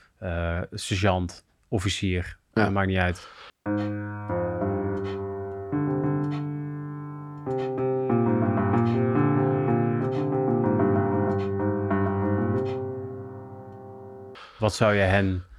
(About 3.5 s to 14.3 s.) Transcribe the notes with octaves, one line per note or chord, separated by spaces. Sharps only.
G#2
F2
G2
D3
C3
D3
C3
C3
A#2
G#2
G2
G2
A#2
C3
D3
C3
A#2
C3
D3
C3
A#2
G#2
G2
G2
G#2
G2
G#2
G2
G2
G#2
A#2
C3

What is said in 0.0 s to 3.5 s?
eh, sergeant, officier, Ja. maakt niet uit.